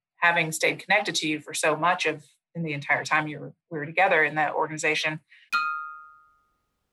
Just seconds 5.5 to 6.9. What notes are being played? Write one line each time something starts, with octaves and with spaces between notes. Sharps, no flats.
D#6 F6 D#7